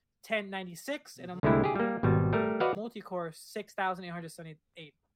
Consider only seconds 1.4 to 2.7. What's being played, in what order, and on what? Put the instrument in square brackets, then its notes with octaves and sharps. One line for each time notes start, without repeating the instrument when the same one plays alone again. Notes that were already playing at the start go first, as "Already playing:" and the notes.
[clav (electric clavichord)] C2 D3 G#3 A3 E4 G4
G4 G#4
G3 A#3
G#1 B2 G3
G3 A3 A#4
F#4 B4 D5 D#5 F5 F#5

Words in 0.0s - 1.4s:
1096 and a Mhm.